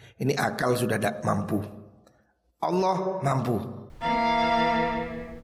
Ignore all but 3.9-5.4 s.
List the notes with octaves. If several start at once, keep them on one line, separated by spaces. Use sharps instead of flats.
E3 A#3 F5 A#5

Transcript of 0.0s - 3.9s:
ini akal sudah tidak mampu. Allah mampu.